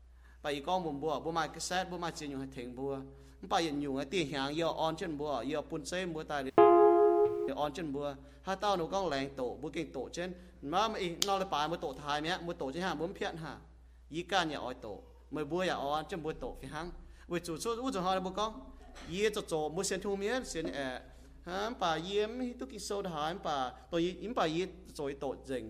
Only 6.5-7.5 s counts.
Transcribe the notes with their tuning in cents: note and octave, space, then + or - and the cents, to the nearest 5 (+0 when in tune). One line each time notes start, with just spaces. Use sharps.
F4 -10 G#4 +0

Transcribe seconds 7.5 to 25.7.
on trên bùa ha tao nó con lẹng tổ bùa kinh tổ trên mà mày nó là bà mua tổ thái mẹ mua tổ trên hàng bốn phiện hả ý ca nhà oi tổ mày bùa nhà on trên bùa tổ phi hàng với chủ số u cho họ là bùa con ý cho cho mua sen thu mía sen ẹ ha bà yếm tu kinh sâu đài bà tôi yếm bà yếm rồi tổ dừng